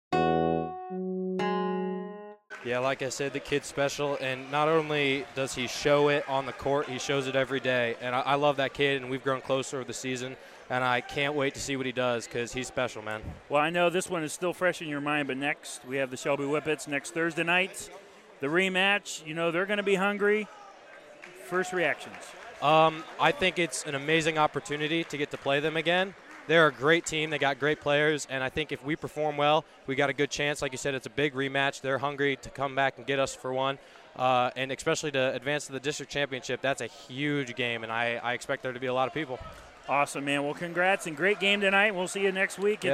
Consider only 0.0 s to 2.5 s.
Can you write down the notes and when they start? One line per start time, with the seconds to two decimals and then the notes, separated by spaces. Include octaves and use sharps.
0.13 E2 F#4
0.91 F#3
1.39 G#3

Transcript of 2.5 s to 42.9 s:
Yeah, like I said, the kid's special, and not only does he show it on the court, he shows it every day. And I, I love that kid, and we've grown closer over the season, and I can't wait to see what he does because he's special, man. Well, I know this one is still fresh in your mind, but next we have the Shelby Whippets next Thursday night. The rematch, you know, they're going to be hungry. First reactions. Um, I think it's an amazing opportunity to get to play them again. They're a great team. They got great players, and I think if we perform well, we got a good chance. Like you said, it's a big rematch. They're hungry to come back and get us for one, uh, and especially to advance to the district championship. That's a huge game, and I, I expect there to be a lot of people. Awesome, man. Well, congrats and great game tonight. We'll see you next week Yep.